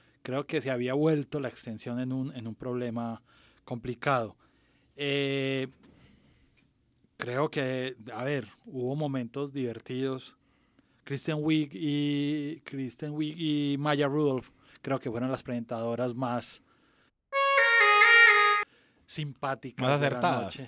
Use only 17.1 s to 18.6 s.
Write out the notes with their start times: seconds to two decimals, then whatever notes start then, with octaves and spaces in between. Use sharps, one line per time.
17.34 C#5
17.58 A#4
17.81 G#4
18.04 A#4
18.29 G#4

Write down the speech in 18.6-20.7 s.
simpáticas. Más acertadas.